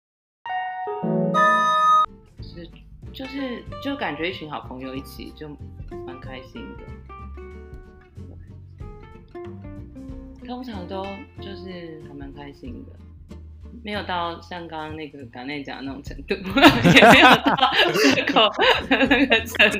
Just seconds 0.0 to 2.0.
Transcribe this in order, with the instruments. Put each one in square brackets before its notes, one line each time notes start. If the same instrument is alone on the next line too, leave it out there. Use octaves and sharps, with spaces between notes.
[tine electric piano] F#5 A#5
G#4
E3 F#3 A3
[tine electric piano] D#5 B5 A6 [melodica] D#6